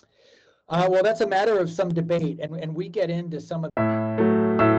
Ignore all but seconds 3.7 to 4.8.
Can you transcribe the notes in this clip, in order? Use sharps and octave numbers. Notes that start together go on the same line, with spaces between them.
A2 E4 E5
F#3 A3
A2 E5 E6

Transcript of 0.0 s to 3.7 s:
Uh, well, that's a matter of some debate, and, and we get into some of